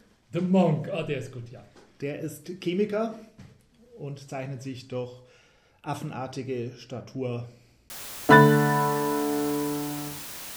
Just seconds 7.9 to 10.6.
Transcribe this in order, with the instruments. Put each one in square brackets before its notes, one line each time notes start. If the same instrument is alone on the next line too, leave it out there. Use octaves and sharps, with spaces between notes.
[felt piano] D3 A3 B5 F#6 A6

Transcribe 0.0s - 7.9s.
The Monk, ah, der ist gut, ja. Der ist Chemiker und zeichnet sich durch affenartige Statur